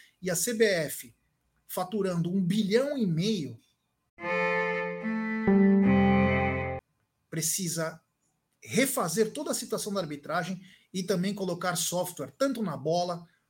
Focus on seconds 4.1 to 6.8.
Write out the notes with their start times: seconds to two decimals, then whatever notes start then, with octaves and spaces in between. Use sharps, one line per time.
4.20 F3 A4
5.02 A3
5.47 G3
5.83 F2 C3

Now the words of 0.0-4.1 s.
E a CBF, faturando um bilhão e meio,